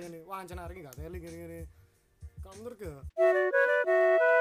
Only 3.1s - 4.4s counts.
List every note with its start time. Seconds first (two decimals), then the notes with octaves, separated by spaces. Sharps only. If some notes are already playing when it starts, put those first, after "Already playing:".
3.17 F#4 E5
3.34 D5
3.51 B4 C#5
3.68 D5
3.85 F#4 E5
4.18 B4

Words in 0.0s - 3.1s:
ini. Wah anjir hari ini nggak teling ini ini kalau menurut ke